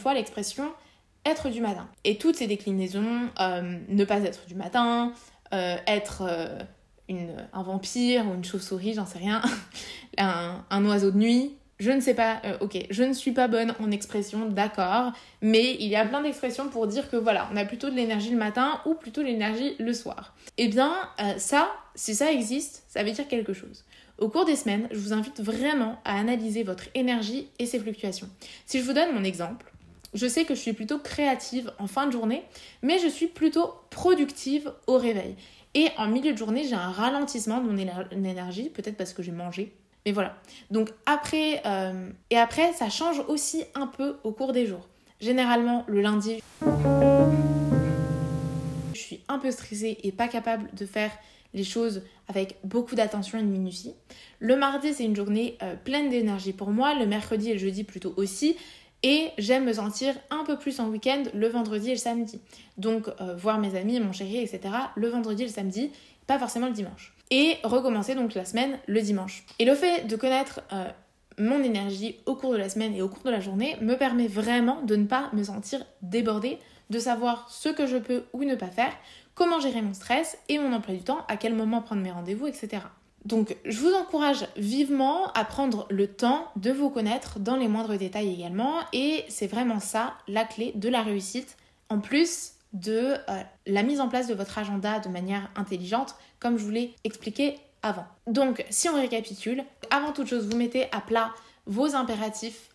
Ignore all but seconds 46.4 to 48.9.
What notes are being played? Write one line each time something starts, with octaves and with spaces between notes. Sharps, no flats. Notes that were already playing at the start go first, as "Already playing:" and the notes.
D#4
D3 D4
D2
C#4
C#4
D2 D3 D#4
E2 C3 D#3 C4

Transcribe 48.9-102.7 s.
je suis un peu stressée et pas capable de faire les choses avec beaucoup d'attention et de minutie. Le mardi, c'est une journée euh, pleine d'énergie pour moi. Le mercredi et le jeudi plutôt aussi. Et j'aime me sentir un peu plus en week-end le vendredi et le samedi. Donc euh, voir mes amis, mon chéri, etc. le vendredi et le samedi, pas forcément le dimanche. Et recommencer donc la semaine le dimanche. Et le fait de connaître euh, mon énergie au cours de la semaine et au cours de la journée me permet vraiment de ne pas me sentir débordée, de savoir ce que je peux ou ne pas faire, comment gérer mon stress et mon emploi du temps, à quel moment prendre mes rendez-vous, etc. Donc je vous encourage vivement à prendre le temps de vous connaître dans les moindres détails également et c'est vraiment ça la clé de la réussite en plus de euh, la mise en place de votre agenda de manière intelligente comme je vous l'ai expliqué avant. Donc si on récapitule, avant toute chose vous mettez à plat vos impératifs